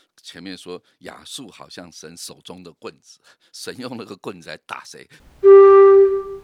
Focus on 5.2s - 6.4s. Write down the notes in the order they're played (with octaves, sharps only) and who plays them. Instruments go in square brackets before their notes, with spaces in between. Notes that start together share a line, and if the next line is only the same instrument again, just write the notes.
[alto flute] G4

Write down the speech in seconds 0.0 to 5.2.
前面说亚述好像神手中的棍子，神用那个棍子来打谁？